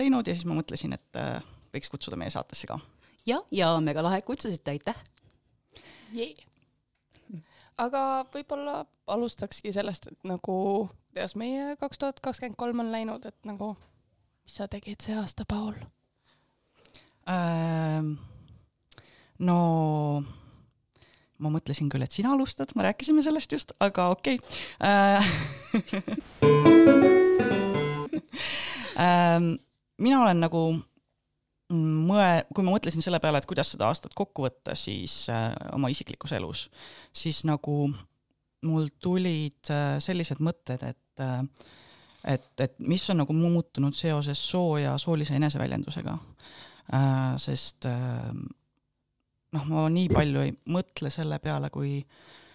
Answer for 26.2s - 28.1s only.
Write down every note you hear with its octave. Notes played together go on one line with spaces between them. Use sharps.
D3
E4
C#4
F#4
B3
G3
D3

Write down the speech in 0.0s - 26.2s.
teinud ja siis ma mõtlesin, et äh, võiks kutsuda meie saatesse ka. ja, ja mega lahe, et kutsusite, aitäh yeah.. aga võib-olla alustakski sellest, et nagu, kuidas meie kaks tuhat kakskümmend kolm on läinud, et nagu, mis sa tegid see aasta, Paul ähm,? no ma mõtlesin küll, et sina alustad, me rääkisime sellest just, aga okei okay.